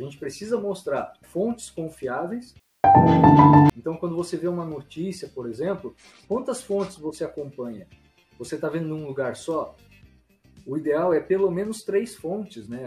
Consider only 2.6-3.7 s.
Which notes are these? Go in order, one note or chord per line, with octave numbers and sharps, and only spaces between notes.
G5
F#1 F#2 E3 A5
D2 D3 A5
B5
D3 A5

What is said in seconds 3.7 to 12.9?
Então, quando você vê uma notícia, por exemplo, quantas fontes você acompanha? Você está vendo num lugar só? O ideal é pelo menos três fontes, né?